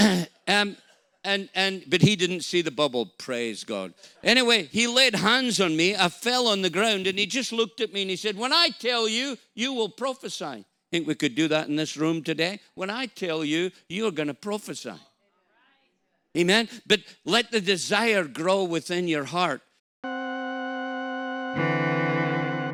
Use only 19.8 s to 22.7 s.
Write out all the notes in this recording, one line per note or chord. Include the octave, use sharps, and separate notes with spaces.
C4 F#5
D3 E3